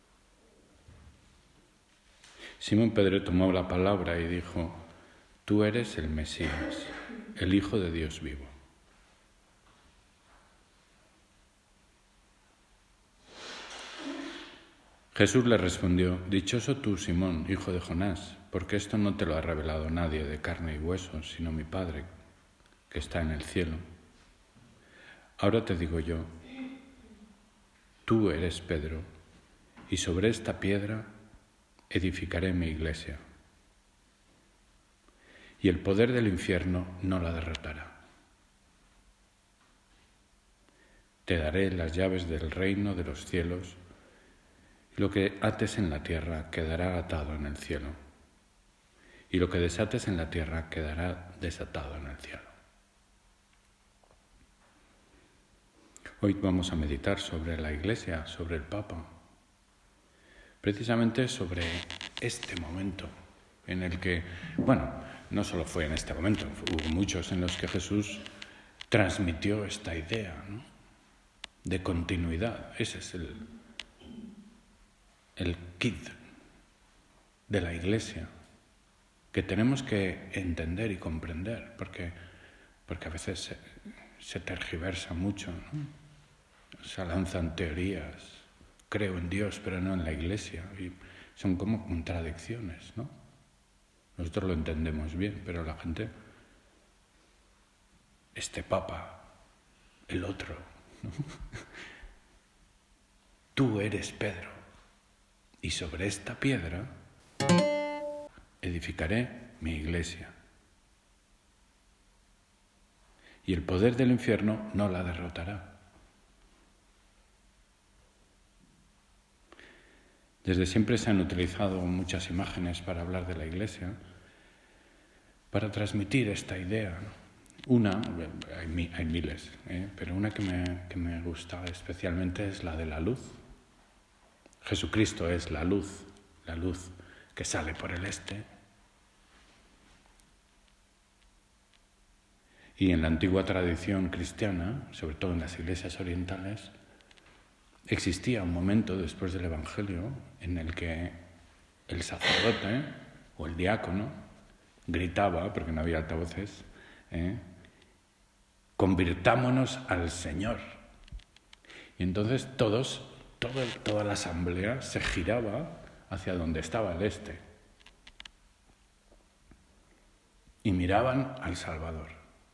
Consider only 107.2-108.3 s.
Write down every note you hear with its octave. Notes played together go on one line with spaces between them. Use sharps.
C#3
F3
D4